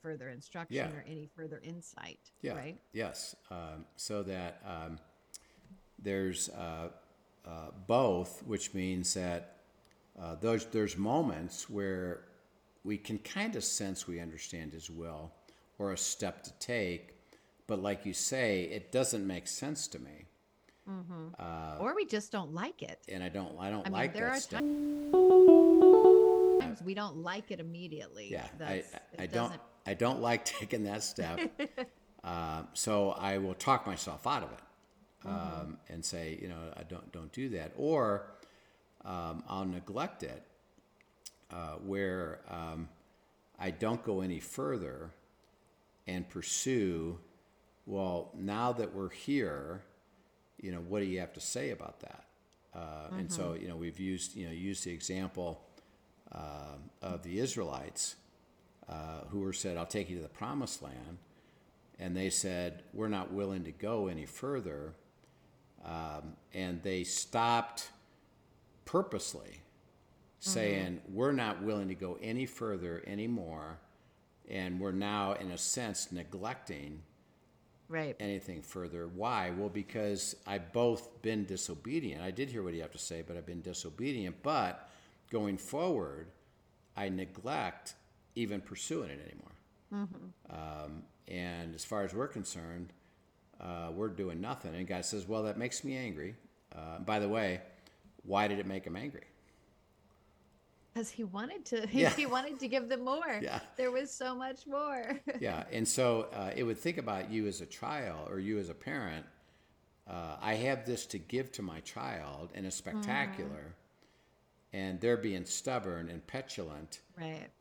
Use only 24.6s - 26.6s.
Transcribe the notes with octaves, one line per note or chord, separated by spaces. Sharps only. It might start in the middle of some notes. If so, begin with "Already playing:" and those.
Already playing: D4
F#4
F#4
E4
F#4
A4
F#4